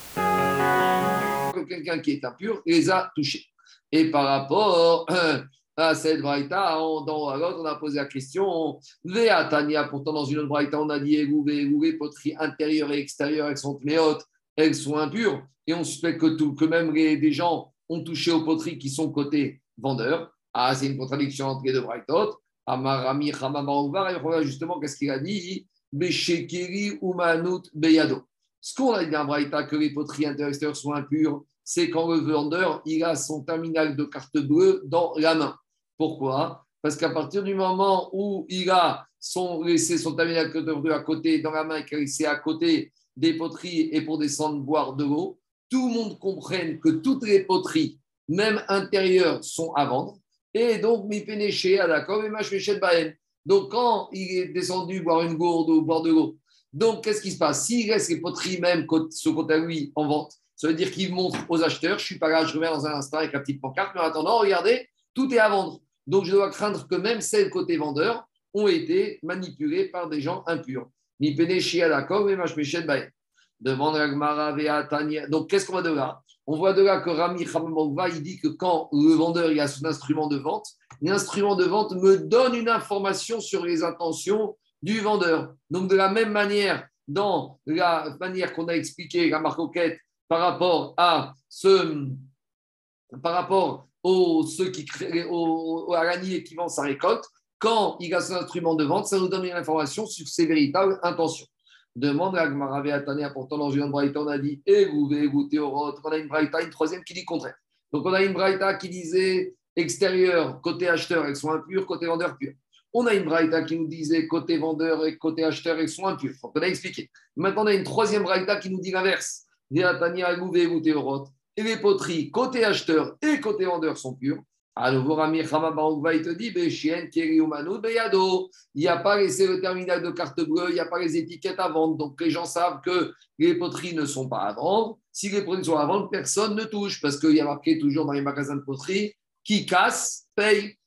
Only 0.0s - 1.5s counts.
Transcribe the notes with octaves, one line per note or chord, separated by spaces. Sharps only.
F#2 G#4
C#3
B3 F#4
F#3
C#2 G#4
C#3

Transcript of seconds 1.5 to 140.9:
que quelqu'un qui est impur les a touchées. Et par rapport à cette braïta, dans l'autre, on a posé la question, Tania, pourtant dans une autre braïta, on a dit, les poteries intérieures et extérieures, elles sont méotes, elles sont impures. Et on suspecte que, tout, que même des gens ont touché aux poteries qui sont côté vendeur. Ah, c'est une contradiction entre les deux Braithot. Amarami Et justement, qu'est-ce qu'il a dit Beshekeri Umanut Beyado. Ce qu'on a dit dans Braïta, que les poteries intérieures sont impures, c'est quand le vendeur il a son terminal de carte bleue dans la main. Pourquoi? Parce qu'à partir du moment où il a son, laissé son terminal de carte bleue à côté, dans la main, qu'il a laissé à côté des poteries et pour descendre boire de l'eau, tout le monde comprenne que toutes les poteries, même intérieures, sont à vendre. Et donc, mi pénéché à d'accord, et de baen. Donc, quand il est descendu boire une gourde ou boire de l'eau, donc qu'est-ce qui se passe? S'il reste les poteries même ce côté à lui en vente, ça veut dire qu'il montre aux acheteurs, je suis pas là, je reviens dans un instant avec la petite pancarte, mais en attendant, regardez, tout est à vendre. Donc, je dois craindre que même celles côté vendeur ont été manipulées par des gens impurs. Mi pénéché à d'accord, et de baen. Demande. Donc, qu'est-ce qu'on voit de là On voit de là que Rami Khamamova, il dit que quand le vendeur a son instrument de vente, l'instrument de vente me donne une information sur les intentions du vendeur. Donc, de la même manière, dans la manière qu'on a expliqué la marcoquette par rapport à par rapport ceux qui créent, au, à l'année qui vend sa récolte, quand il a son instrument de vente, ça nous donne une information sur ses véritables intentions. Demande à Gmaravé Atania, pourtant dans une Braïta, on a dit Et vous goûter au On a une Braïta, une troisième qui dit contraire. Donc on a une Braïta qui disait extérieur, côté acheteur, elles sont impures, côté vendeur, pur. On a une Braïta qui nous disait côté vendeur et côté acheteur, elles sont impures. On a expliqué. Maintenant, on a une troisième Braïta qui nous dit l'inverse. Et les poteries, côté acheteur et côté vendeur, sont pures. À nouveau, Rami Khamabaroukva, il te dit il n'y a pas laissé le terminal de carte bleue, il n'y a pas les étiquettes à vendre. Donc, les gens savent que les poteries ne sont pas à vendre. Si les poteries sont à vendre, personne ne touche parce qu'il y a marqué toujours dans les magasins de poterie qui casse, paye.